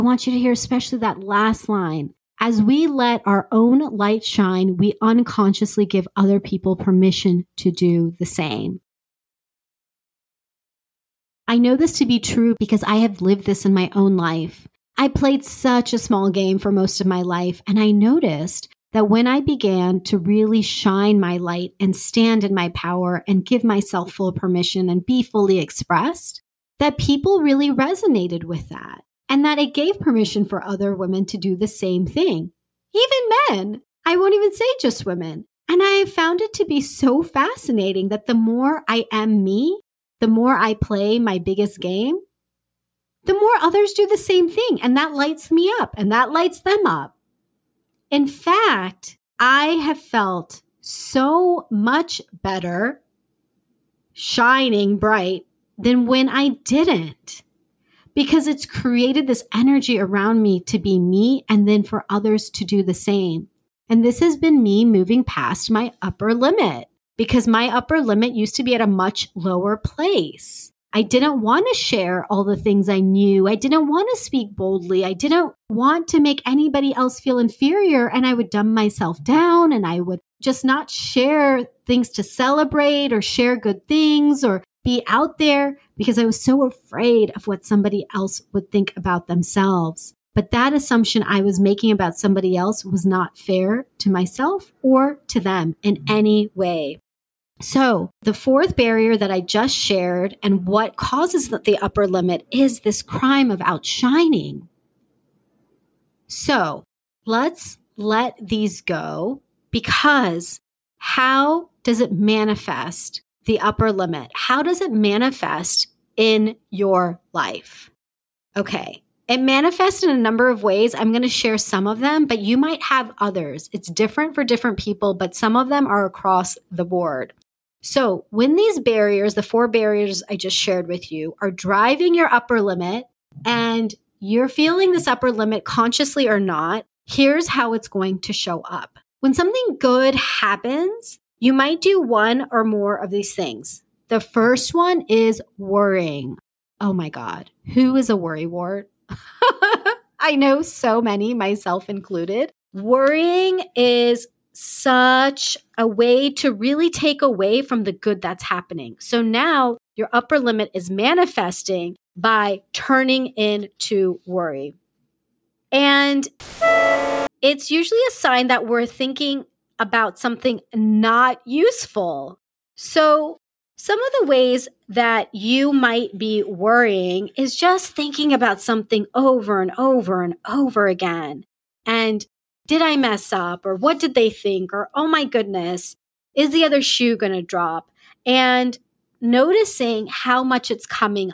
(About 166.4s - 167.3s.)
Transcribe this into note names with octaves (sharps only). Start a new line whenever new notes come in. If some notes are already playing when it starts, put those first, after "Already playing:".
F#2 D3 F3 A#3 C#4 E5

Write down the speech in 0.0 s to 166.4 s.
want you to hear especially that last line. As we let our own light shine, we unconsciously give other people permission to do the same. I know this to be true because I have lived this in my own life. I played such a small game for most of my life, and I noticed that when I began to really shine my light and stand in my power and give myself full permission and be fully expressed, that people really resonated with that and that it gave permission for other women to do the same thing. Even men. I won't even say just women. And I found it to be so fascinating that the more I am me, the more I play my biggest game, the more others do the same thing. And that lights me up and that lights them up. In fact, I have felt so much better shining bright than when I didn't because it's created this energy around me to be me and then for others to do the same. And this has been me moving past my upper limit because my upper limit used to be at a much lower place. I didn't want to share all the things I knew. I didn't want to speak boldly. I didn't want to make anybody else feel inferior. And I would dumb myself down and I would just not share things to celebrate or share good things or be out there because I was so afraid of what somebody else would think about themselves. But that assumption I was making about somebody else was not fair to myself or to them in any way. So, the fourth barrier that I just shared and what causes the upper limit is this crime of outshining. So, let's let these go because how does it manifest the upper limit? How does it manifest in your life? Okay. It manifests in a number of ways. I'm going to share some of them, but you might have others. It's different for different people, but some of them are across the board. So, when these barriers, the four barriers I just shared with you, are driving your upper limit and you're feeling this upper limit consciously or not, here's how it's going to show up. When something good happens, you might do one or more of these things. The first one is worrying. Oh my God, who is a worrywart? I know so many, myself included. Worrying is such a way to really take away from the good that's happening. So now your upper limit is manifesting by turning into worry. And